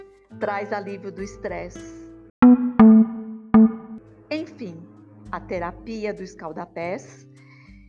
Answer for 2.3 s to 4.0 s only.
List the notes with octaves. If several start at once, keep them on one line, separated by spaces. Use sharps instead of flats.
B3
A3
A3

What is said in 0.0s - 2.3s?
Traz alívio do estresse